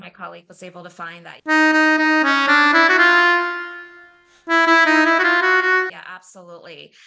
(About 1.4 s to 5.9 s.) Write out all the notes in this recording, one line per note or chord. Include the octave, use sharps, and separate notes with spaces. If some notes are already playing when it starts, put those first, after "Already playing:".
D#4
D#4
D#4
C#4
D4
E4
F#4
F4
E4
E4
D#4
E4
F#4
F4
F#4
F#4